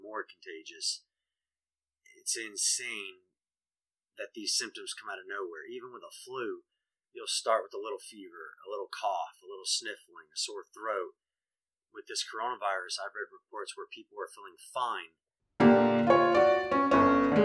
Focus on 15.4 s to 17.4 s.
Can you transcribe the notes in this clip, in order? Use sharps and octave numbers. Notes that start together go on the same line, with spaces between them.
A#2 D3 A#3 G4
F4 C#5
F#4 D5
C#4
G1 C#4
D3 G#3